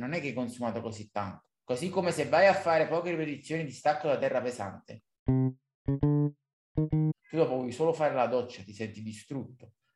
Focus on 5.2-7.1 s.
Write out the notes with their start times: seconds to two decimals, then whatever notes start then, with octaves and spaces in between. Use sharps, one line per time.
5.28 C3
5.88 C#3
6.03 D3
6.77 D#3
6.92 D#3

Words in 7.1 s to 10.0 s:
tu dopo vuoi solo fare la doccia, ti senti distrutto,